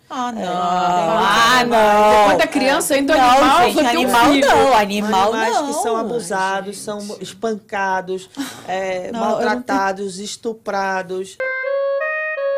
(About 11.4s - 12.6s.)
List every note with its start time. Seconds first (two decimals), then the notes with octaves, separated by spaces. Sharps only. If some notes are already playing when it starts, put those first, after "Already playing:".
Already playing: C5
11.65 C#5
12.01 D#5
12.37 C#5